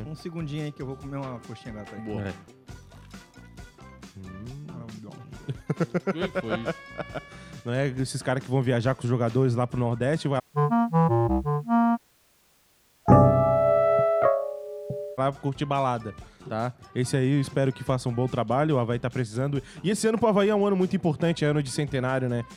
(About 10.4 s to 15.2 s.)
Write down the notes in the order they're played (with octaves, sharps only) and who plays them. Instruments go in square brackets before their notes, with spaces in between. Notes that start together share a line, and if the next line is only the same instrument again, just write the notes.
[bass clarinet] D3
A#3
E3
A#2
C2
D3
A#3
[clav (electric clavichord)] B1 G2 C3 [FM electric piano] G#4 D5 [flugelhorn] E5
[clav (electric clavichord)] C#5 D#5 F5